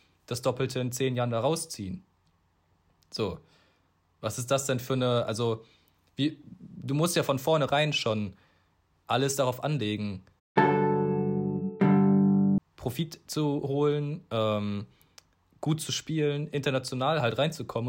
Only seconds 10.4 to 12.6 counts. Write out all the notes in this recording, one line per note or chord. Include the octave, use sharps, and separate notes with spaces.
G2 D3 F#3 A4
G2 D3 G3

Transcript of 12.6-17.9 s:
Profit zu holen, ähm, gut zu spielen, international halt reinzukommen.